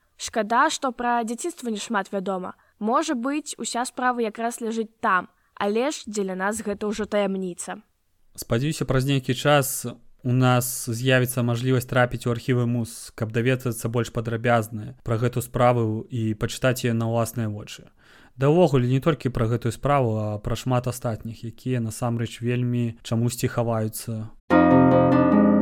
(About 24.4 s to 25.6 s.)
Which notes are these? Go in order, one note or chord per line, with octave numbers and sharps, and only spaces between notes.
F2 D#4 F4
C3
F2
F2 D4
G#3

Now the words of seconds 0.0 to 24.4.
Шкада, што пра дзяцінства не шмат вядома. Можа быць, уся справа якраз ляжыць там, але ж дзеля нас гэта ўжо таямніца. Спадзяюся, праз нейкі час у нас з'явіцца мажлівасць трапіць у архівы мус, каб даведацца больш падрабязнае пра гэту справу і пачытаць яе на ўласныя вочы. Да ўвогуле не толькі пра гэтую справу, а пра шмат астатніх, якія насамрэч вельмі чамусьці хаваюцца